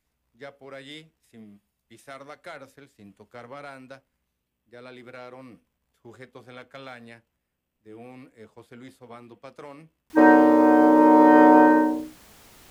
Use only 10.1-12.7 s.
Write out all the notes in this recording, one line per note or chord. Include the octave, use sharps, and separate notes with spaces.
F#2 D3 B3 D#4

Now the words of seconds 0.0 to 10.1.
ya por allí, sin pisar la cárcel, sin tocar baranda, ya la libraron sujetos de la calaña de un eh, José Luis Obando Patrón,